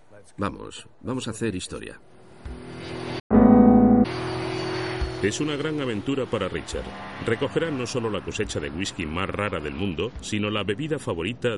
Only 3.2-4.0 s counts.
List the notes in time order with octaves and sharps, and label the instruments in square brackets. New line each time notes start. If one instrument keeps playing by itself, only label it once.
[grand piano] A1 A2 G#3 B3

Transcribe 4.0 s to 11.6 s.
Es una gran aventura para Richard. Recogerá no solo la cosecha de whisky más rara del mundo, sino la bebida favorita